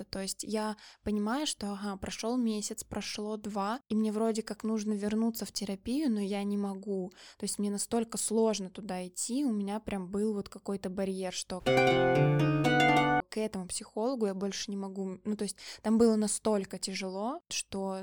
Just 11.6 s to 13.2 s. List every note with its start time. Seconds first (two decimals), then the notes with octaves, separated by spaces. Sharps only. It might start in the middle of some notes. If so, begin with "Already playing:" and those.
11.66 C3 F#5
11.77 G5
11.87 F3 F#5
12.15 D3
12.39 D#4
12.64 B3 F#5
12.80 F5
12.88 D4
12.96 F#5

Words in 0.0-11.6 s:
То есть я понимаю, что, ага, прошел месяц, прошло два, и мне вроде как нужно вернуться в терапию, но я не могу. То есть мне настолько сложно туда идти, у меня прям был вот какой-то барьер, что